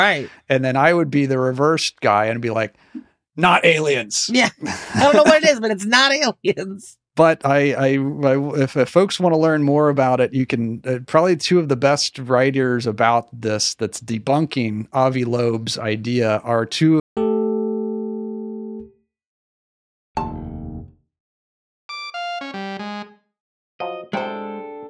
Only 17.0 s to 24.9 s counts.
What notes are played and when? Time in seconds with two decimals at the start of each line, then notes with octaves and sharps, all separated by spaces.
17.17 A3 G4 A4
20.17 F1 D#2 A5
21.89 D6
22.14 F5
22.41 C#4
22.54 G3
22.79 G#3
23.80 F3 F#3 D#5
24.13 A2 C3 F#3 G#3 D4 A4 C5 G5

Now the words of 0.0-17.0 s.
Right. and then I would be the reversed guy and be like, "Not aliens." Yeah. I don't know what it is, but it's not aliens. but I, I, I if, if folks want to learn more about it, you can uh, probably two of the best writers about this that's debunking Avi Loeb's idea are two